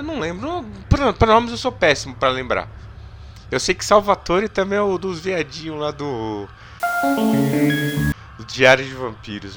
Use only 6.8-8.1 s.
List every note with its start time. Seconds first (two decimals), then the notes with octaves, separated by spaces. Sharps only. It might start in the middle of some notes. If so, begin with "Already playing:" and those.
6.83 F5
7.03 C#4
7.18 A3
7.33 C#3
7.53 D3
7.70 G#6
7.97 D2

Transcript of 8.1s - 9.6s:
Diário de Vampiros.